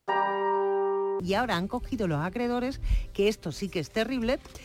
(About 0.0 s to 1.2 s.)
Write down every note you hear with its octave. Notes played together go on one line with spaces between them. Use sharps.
G3 G4 G5 A#5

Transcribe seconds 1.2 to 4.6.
Y ahora han cogido los acreedores que esto sí que es terrible